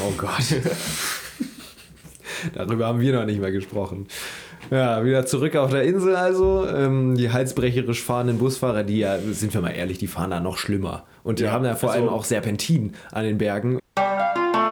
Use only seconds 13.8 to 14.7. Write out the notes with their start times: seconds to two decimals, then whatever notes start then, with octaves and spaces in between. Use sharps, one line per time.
13.97 G3
14.19 F5
14.35 F4
14.54 A3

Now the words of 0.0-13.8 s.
Oh Gott. Darüber haben wir noch nicht mehr gesprochen. Ja, wieder zurück auf der Insel also. Ähm, die halsbrecherisch fahrenden Busfahrer, die ja, sind wir mal ehrlich, die fahren da noch schlimmer. Und die ja, haben ja vor also, allem auch Serpentin an den Bergen.